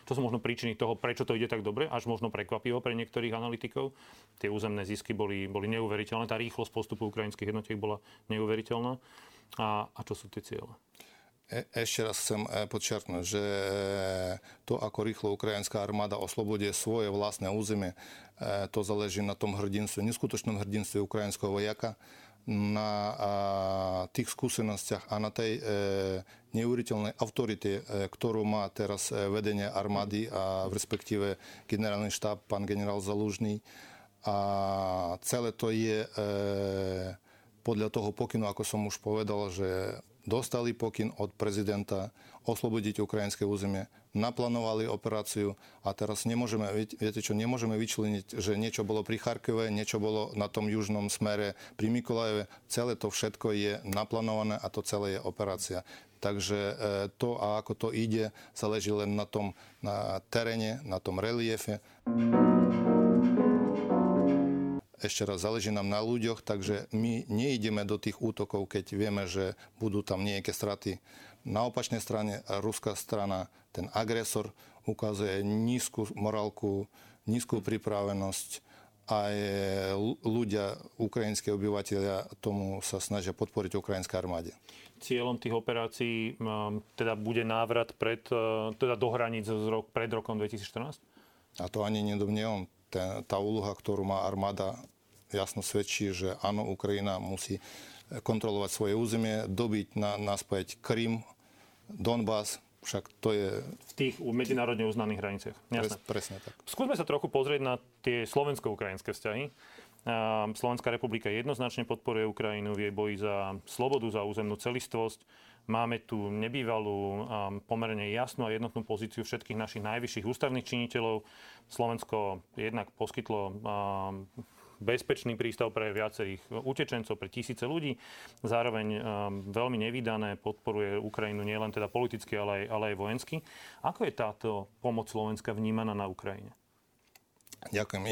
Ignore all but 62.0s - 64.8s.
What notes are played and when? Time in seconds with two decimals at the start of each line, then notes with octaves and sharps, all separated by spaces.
62.07 A#2
62.33 F#3 B3 D#4
62.59 A#2
62.85 F#3 A#3 D#4
63.11 B2
63.37 G#3 B3
63.63 D3
63.90 F#3 B3 D4 F4
64.16 C#3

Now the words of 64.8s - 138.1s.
ešte raz, záleží nám na ľuďoch, takže my neideme do tých útokov, keď vieme, že budú tam nejaké straty. Na opačnej strane ruská strana, ten agresor ukazuje nízku morálku, nízku pripravenosť a ľudia, ukrajinské obyvateľia tomu sa snažia podporiť ukrajinské armáde. Cieľom tých operácií teda bude návrat pred, uh, teda do hraníc pred rokom 2014? A to ani nedomnievam tá úloha, ktorú má armáda, jasno svedčí, že áno, Ukrajina musí kontrolovať svoje územie, dobiť na, naspäť Krym, Donbass, však to je... V tých medzinárodne uznaných hraniciach. Jasné. presne tak. Skúsme sa trochu pozrieť na tie slovensko-ukrajinské vzťahy. Slovenská republika jednoznačne podporuje Ukrajinu v jej boji za slobodu, za územnú celistvosť. Máme tu nebývalú, pomerne jasnú a jednotnú pozíciu všetkých našich najvyšších ústavných činiteľov. Slovensko jednak poskytlo bezpečný prístav pre viacerých utečencov, pre tisíce ľudí. Zároveň veľmi nevydané podporuje Ukrajinu nielen teda politicky, ale aj, ale aj vojensky. Ako je táto pomoc Slovenska vnímaná na Ukrajine? Ďakujem,